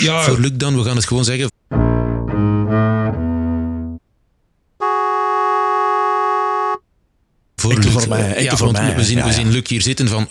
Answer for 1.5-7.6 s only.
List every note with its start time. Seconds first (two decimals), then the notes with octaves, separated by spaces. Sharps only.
1.72 A#1
2.27 G#2
2.69 A2
3.13 E2
4.81 F#4 G#4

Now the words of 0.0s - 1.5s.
Ja. Voor Luc dan, we gaan het gewoon zeggen.